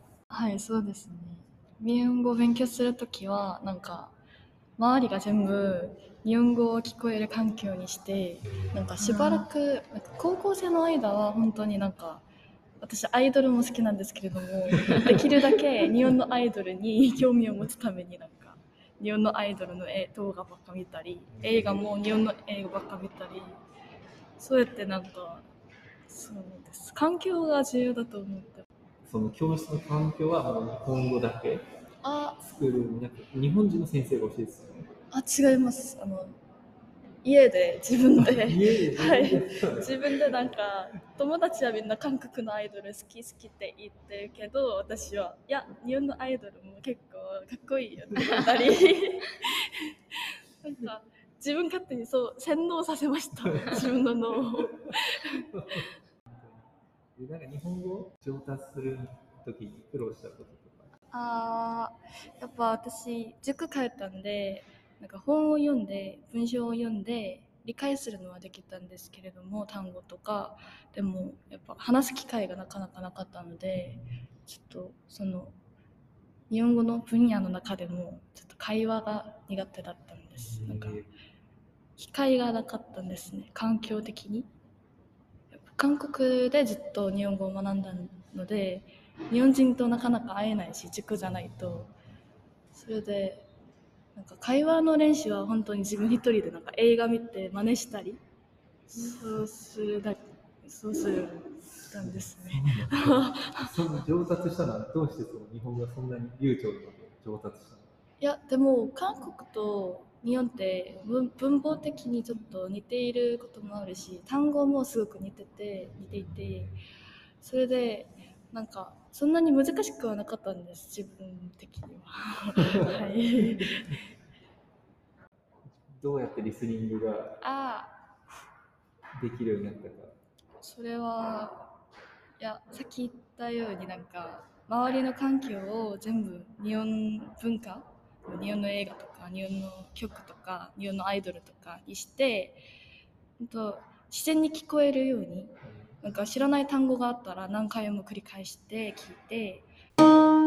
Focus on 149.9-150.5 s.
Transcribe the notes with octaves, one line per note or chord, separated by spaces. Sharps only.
D#4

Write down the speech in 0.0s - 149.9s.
はい、そうですね。日本語を勉強するときは、なんか、周りが全部日本語を聞こえる環境にして、なんかしばらく、なんか高校生の間は本当になんか、私アイドルも好きなんですけれども、できるだけ日本のアイドルに興味を持つためになんか、日本のアイドルの絵動画ばっか見たり、映画も日本の映画ばっか見たり、そうやってなんか、そうです。環境が重要だと思ってその教室の環境はもう日本語だけ？あ、スクールになく日本人の先生が教えてたよね。あ、違います。あの、家で自分で。はい。自分でなんか友達はみんな韓国のアイドル好き好きって言ってるけど私はいや日本のアイドルも結構かっこいいよって言ったり。なんか自分勝手にそう洗脳させました。自分の脳を。でなんか日本語上達するときに苦労したこととか。あーやっぱ私塾通ったんでなんか本を読んで文章を読んで理解するのはできたんですけれども単語とか。でもやっぱ話す機会がなかなかなかったのでちょっとその日本語の分野の中でもちょっと会話が苦手だったんです。なんかえー機会がなかったんですね。環境的に。韓国でずっと日本語を学んだので日本人となかなか会えないし塾じゃないと。それでなんか会話の練習は本当に自分一人でなんか映画見て真似したりそうするだそうするたんですね。その上達したのはどうしてその日本語がそんなに流暢に上達したの？いやでも韓国と日本って文文法的にちょっと似ていることもあるし単語もすごく似てて似ていてそれでなんかそんなに難しくはなかったんです自分的には。はい、どうやってリスニングがあできるようになったか。それはいやさっき言ったようになんか周りの環境を全部日本文化日本の映画とか日本の曲とか日本のアイドルとかにしてと自然に聞こえるようになんか知らない単語があったら何回も繰り返して聞いて